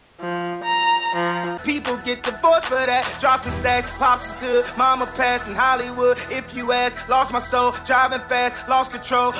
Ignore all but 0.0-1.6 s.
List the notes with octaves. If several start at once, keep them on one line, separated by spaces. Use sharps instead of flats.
F3
A#5
F3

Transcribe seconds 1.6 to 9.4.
People get divorced for that. Drop some stacks, pops is good. Mama passed in Hollywood. If you ask, lost my soul, driving fast, lost control.